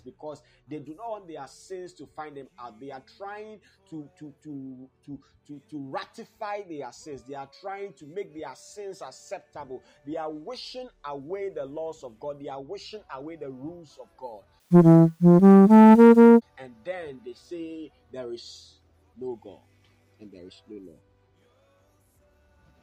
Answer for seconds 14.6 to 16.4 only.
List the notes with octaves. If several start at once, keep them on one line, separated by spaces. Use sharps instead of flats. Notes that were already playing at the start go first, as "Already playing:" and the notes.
F3
E3
F3
G3
A3
A#3
A#3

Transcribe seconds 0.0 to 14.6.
because they do not want their sins to find them out. They are trying to to to to to, to ratify their sins. They are trying to make their sins acceptable. They are wishing away the laws of God. They are wishing away the rules of God.